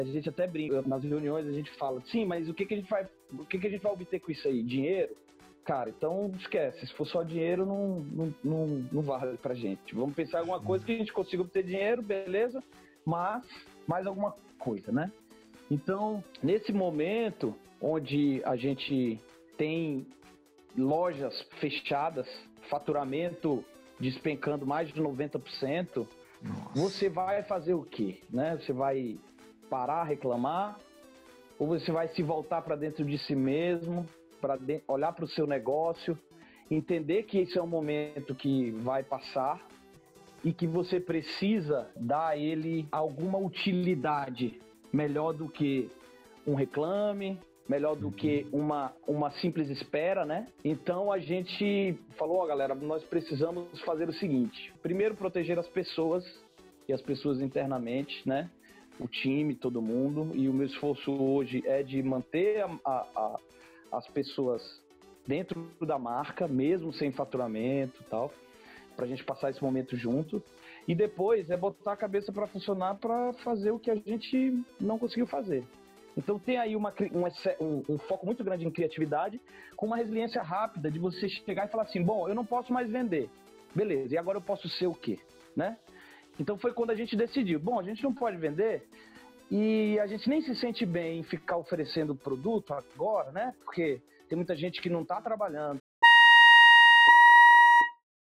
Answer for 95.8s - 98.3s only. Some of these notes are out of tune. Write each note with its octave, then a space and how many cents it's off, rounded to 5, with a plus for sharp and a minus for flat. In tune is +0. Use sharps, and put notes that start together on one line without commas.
A#5 +15
A#5 +35